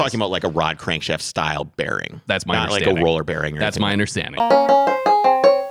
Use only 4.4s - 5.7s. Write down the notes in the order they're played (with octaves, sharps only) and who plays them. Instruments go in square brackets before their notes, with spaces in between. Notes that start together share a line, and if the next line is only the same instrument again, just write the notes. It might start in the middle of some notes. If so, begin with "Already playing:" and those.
Already playing: [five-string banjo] A#3
C#4
C#4
C5
G#4
C4
C#5